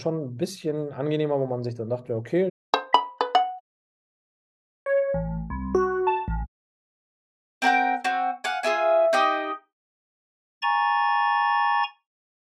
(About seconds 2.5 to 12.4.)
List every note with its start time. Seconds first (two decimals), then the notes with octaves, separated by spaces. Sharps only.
2.74 C5
2.94 B5
3.21 B4
3.35 F#5
4.86 C#5
5.14 A1
5.50 C2
5.75 F#4
6.07 A5
6.28 A1
7.62 C4 A#4 F#5 G5
8.04 C4 F#4
8.44 F5 F#5 G#5
8.63 F4 G#4 E5 G#5
9.13 D#4 G4 D#5
10.62 G#5 A#5 C#6 A6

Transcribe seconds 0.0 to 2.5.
schon ein bisschen angenehmer, wo man sich dann dachte, okay,